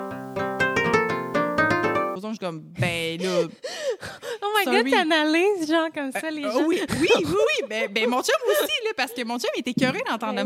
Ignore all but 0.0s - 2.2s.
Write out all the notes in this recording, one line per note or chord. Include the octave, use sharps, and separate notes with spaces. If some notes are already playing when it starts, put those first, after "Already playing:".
Already playing: G3 C4
C3
G3 C4
C3 C5
A#4
F3 A#3
A4
C3 F4
F3 A#3 D4
A2 D#4
F4
G3 C4 A4
D5